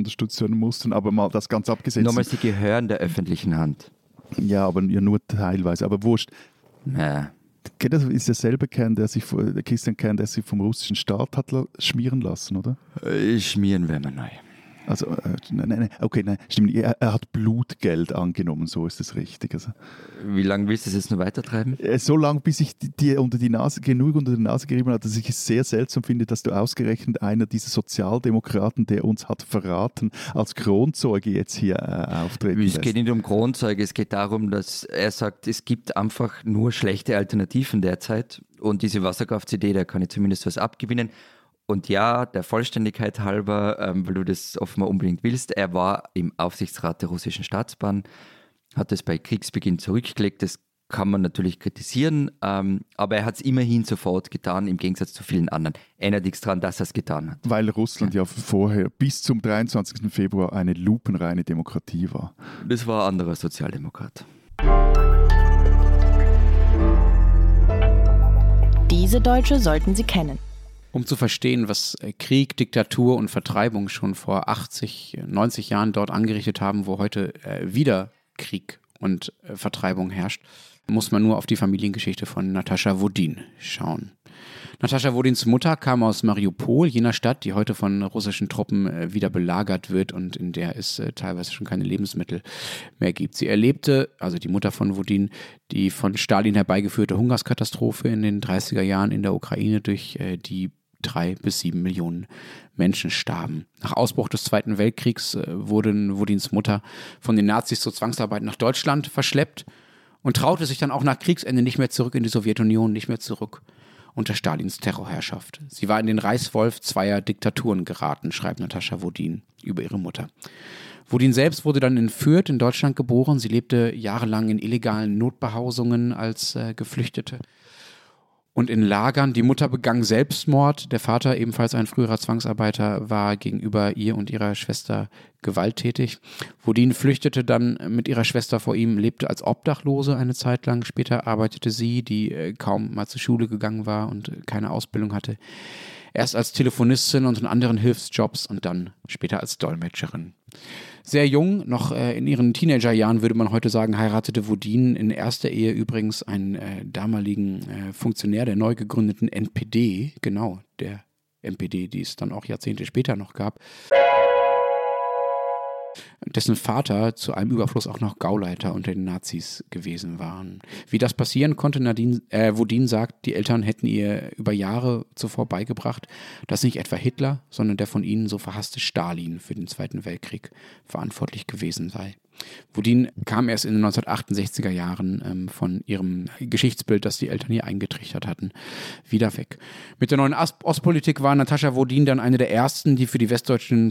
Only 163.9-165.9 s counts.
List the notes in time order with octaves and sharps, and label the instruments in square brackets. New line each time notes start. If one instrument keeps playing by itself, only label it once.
[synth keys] B4 C#5 E5 F5 G#5 B5